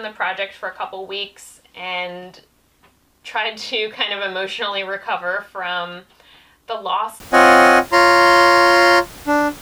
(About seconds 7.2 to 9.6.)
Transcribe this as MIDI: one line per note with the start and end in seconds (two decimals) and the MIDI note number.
7.33 7.79 60
7.33 7.79 65
7.33 7.79 73
7.33 7.79 75
7.33 7.79 78
7.33 7.79 80
7.92 8.99 65
7.92 8.99 73
7.92 8.99 82
7.92 8.99 84
9.27 9.48 62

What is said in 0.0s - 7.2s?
the project for a couple weeks and tried to kind of emotionally recover from the loss